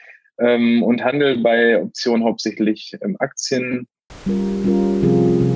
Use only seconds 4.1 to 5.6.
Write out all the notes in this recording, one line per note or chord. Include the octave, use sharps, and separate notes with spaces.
G3 C#4 F4 A#4
G3 C#4 F4 A#4
C3 F3 C4 F4 G#4
C3